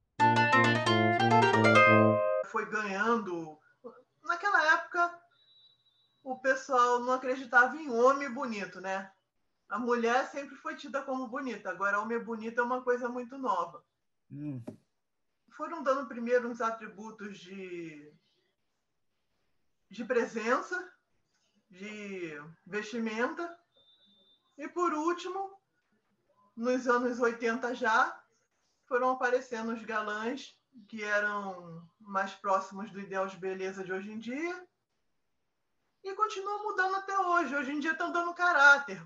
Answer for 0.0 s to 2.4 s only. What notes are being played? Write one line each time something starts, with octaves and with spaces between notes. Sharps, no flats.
A#2 D4
D4
A#2 C4
D4
D#4
A2 F4
A#2 G4
F4 A4
G4 A#4
A2 A#4 D5
D5 F5
C5 D#5
A2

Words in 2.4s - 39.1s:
foi ganhando. Naquela época, o pessoal não acreditava em homem bonito, né? A mulher sempre foi tida como bonita, agora homem bonito é uma coisa muito nova. Hum. Foram dando primeiro uns atributos de de presença, de vestimenta. E por último, nos anos 80 já, foram aparecendo os galãs que eram mais próximos do ideal de beleza de hoje em dia. E continua mudando até hoje. Hoje em dia estão dando caráter,